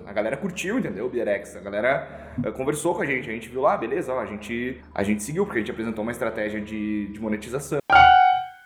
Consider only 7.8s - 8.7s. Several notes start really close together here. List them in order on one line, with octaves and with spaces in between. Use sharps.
G5 F6 F#5